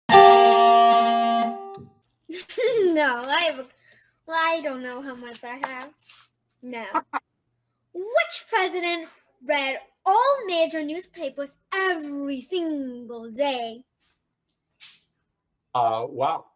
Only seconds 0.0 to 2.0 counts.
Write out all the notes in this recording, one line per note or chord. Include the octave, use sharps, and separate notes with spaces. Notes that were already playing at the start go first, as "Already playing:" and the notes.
A#3 G4 F5 A5 A#5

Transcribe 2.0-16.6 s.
no, I have. A, well, I don't know how much I have. No. Which president read all major newspapers every single day? Uh, wow.